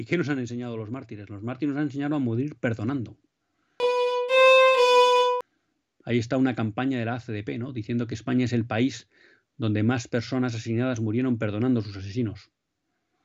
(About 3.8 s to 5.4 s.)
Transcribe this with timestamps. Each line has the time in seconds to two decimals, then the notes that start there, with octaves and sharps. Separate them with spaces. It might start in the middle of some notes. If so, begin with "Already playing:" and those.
Already playing: B4
4.30 C5
4.76 B4